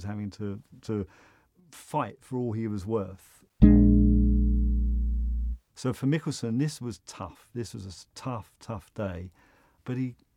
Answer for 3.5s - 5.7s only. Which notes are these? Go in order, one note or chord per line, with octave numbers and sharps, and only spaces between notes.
A#1 G#3 D4